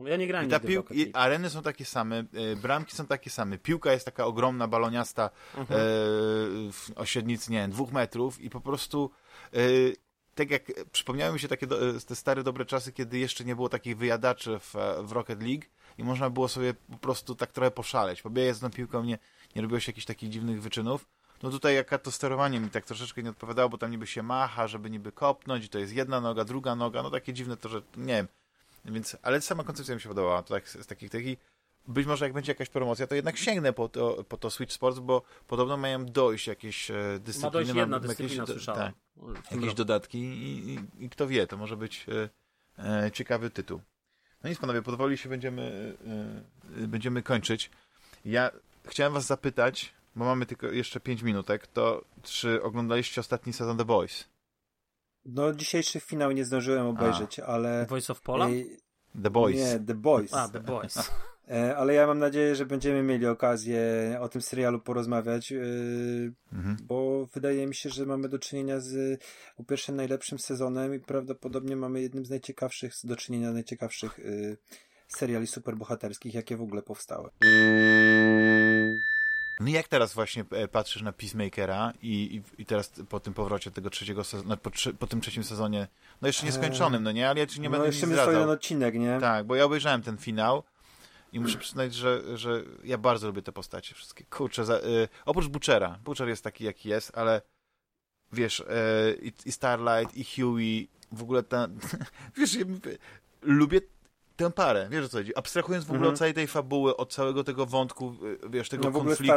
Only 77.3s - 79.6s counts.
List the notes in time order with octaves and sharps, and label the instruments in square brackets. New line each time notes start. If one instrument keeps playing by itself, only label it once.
[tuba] A2 [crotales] A6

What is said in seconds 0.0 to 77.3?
Ja nie grałem I, ta pił- i areny są takie same, e, bramki są takie same, piłka jest taka ogromna, baloniasta mhm. e, w ośrednicy, nie wiem, dwóch metrów i po prostu e, tak jak przypomniały mi się takie do, te stare dobre czasy, kiedy jeszcze nie było takich wyjadaczy w, w Rocket League i można było sobie po prostu tak trochę poszaleć. Pobiegać z tą piłką, nie, nie robiło się jakichś takich dziwnych wyczynów. No tutaj jaka to sterowanie mi tak troszeczkę nie odpowiadało, bo tam niby się macha, żeby niby kopnąć i to jest jedna noga, druga noga, no takie dziwne to, że nie wiem. Więc, ale sama koncepcja mi się podobała, to tak, z takich, takich być może jak będzie jakaś promocja, to jednak sięgnę po to, po to Switch Sports, bo podobno mają dojść jakieś e, dyscypliny. Ma dojść jedna dyscyplina, jakieś, słyszałem. Tak, jakieś dodatki i, i, i, kto wie, to może być e, e, ciekawy tytuł. No nic panowie, powoli się będziemy, e, e, będziemy kończyć. Ja chciałem was zapytać, bo mamy tylko jeszcze 5 minutek, to czy oglądaliście ostatni sezon The Boys? No, dzisiejszy finał nie zdążyłem obejrzeć, A. ale... Voice of Pola? The Boys. Nie, The Boys. A, The Boys. E, ale ja mam nadzieję, że będziemy mieli okazję o tym serialu porozmawiać, e, mhm. bo wydaje mi się, że mamy do czynienia z po pierwsze najlepszym sezonem i prawdopodobnie mamy jednym z najciekawszych, do czynienia najciekawszych e, seriali superbohaterskich, jakie w ogóle powstały.